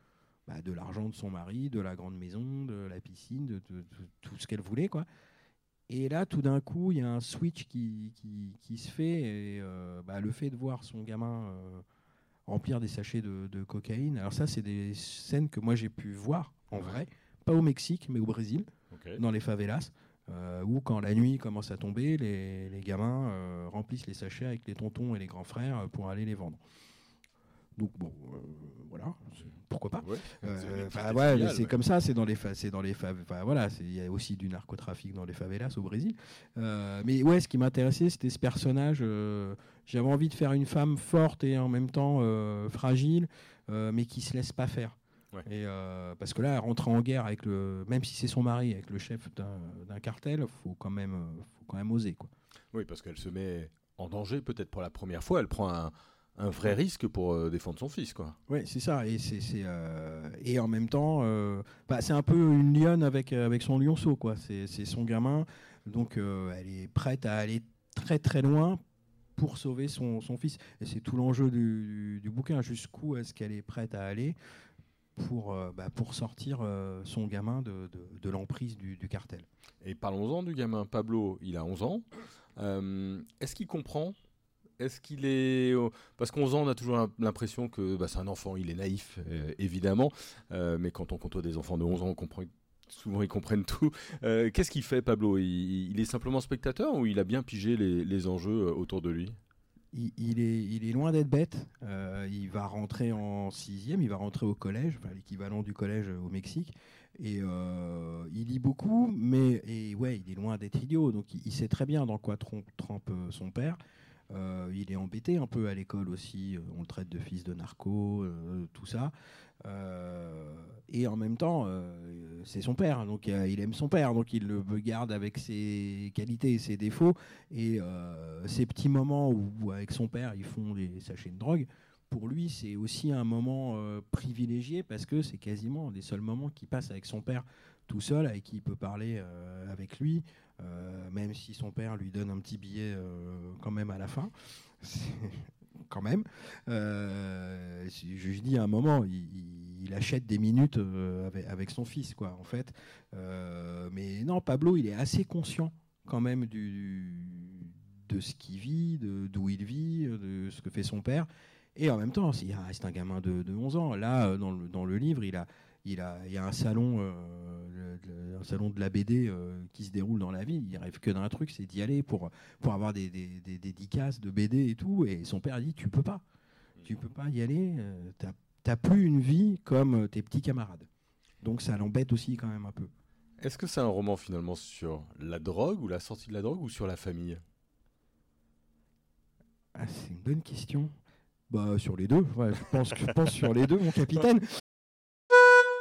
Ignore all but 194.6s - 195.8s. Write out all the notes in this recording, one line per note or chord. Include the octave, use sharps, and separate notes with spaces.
B4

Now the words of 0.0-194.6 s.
bah, de l'argent de son mari, de la grande maison, de la piscine, de, tout ce qu'elle voulait, quoi. Et là, tout d'un coup, il y a un switch qui, qui, se fait, et bah, le fait de voir son gamin remplir des sachets de, cocaïne, alors ça, c'est des scènes que moi j'ai pu voir en vrai pas au Mexique, mais au Brésil, dans les favelas, euh, où quand la nuit commence à tomber, les, gamins euh, remplissent les sachets avec les tontons et les grands frères euh, pour aller les vendre. Donc bon, voilà, pourquoi pas? c'est comme ça, c'est dans les c'est dans les voilà, il y a aussi du narcotrafic dans les favelas au Brésil. mais ouais, ce qui m'intéressait, c'était ce personnage. J'avais envie de faire une femme forte et en même temps fragile, mais qui se laisse pas faire. Et euh, parce que là, rentrer en guerre avec le, même si c'est son mari, avec le chef d'un cartel, faut quand même, euh, faut quand même oser quoi. Oui, parce qu'elle se met en danger peut-être pour la première fois. Elle prend un, un vrai risque pour euh, défendre son fils, quoi. Oui, c'est ça. Et c'est et en même temps, bah, c'est un peu une lionne avec avec son lionceau, quoi. C'est son gamin, donc elle est prête à aller très très loin pour sauver son, son fils. Et c'est tout l'enjeu du, du, bouquin. Jusqu'où est-ce qu'elle est prête à aller pour, euh, bah, pour sortir euh, son gamin de, l'emprise du, cartel. Et parlons-en du gamin. Pablo, il a 11 ans. Euh, est-ce qu'il comprend? Est-ce qu'il est. Parce 11 ans, on a toujours l'impression que bah, c'est un enfant, il est naïf, évidemment. mais quand on côtoie des enfants de 11 ans, on comprend souvent ils comprennent tout. Qu'est-ce qu'il fait, Pablo? Il, est simplement spectateur ou il a bien pigé les enjeux autour de lui? Il, est, loin d'être bête. Euh, il va rentrer en sixième, il va rentrer au collège, l'équivalent du collège au Mexique. Et euh, il lit beaucoup, mais et ouais, il est loin d'être idiot. Donc il, sait très bien dans quoi trempe euh, son père. Euh, il est embêté un peu à l'école aussi. Euh, on le traite de fils de narco, euh, tout ça. et en même temps, c'est son père, donc il aime son père, donc il le garde avec ses qualités et ses défauts. Et ces petits moments où, avec son père, ils font des sachets de drogue pour lui, c'est aussi un moment privilégié parce que c'est quasiment des seuls moments qu'il passe avec son père tout seul, avec qui il peut parler avec lui. Euh, même si son père lui donne un petit billet euh, quand même à la fin. quand même. Euh, je, dis à un moment, il, achète des minutes euh, avec, son fils, quoi, en fait. Euh, mais non, Pablo, il est assez conscient quand même de ce qu'il vit, d'où il vit, de ce que fait son père. Et en même temps, reste un gamin de, 11 ans. Là, dans le, dans le livre, il a, il, a, il y a un salon, euh, un salon de la BD euh, qui se déroule dans la ville. Il rêve que d'un truc, c'est d'y aller pour, pour avoir des, des, des, dédicaces de BD et tout. Et son père dit Tu peux pas. Tu peux pas y aller. Euh, tu n'as plus une vie comme tes petits camarades. Donc ça l'embête aussi quand même un peu. Est-ce que c'est un roman finalement sur la drogue ou la sortie de la drogue ou sur la famille? Ah, C'est une bonne question. Bah, sur les deux, je, pense, je pense sur les deux, mon capitaine,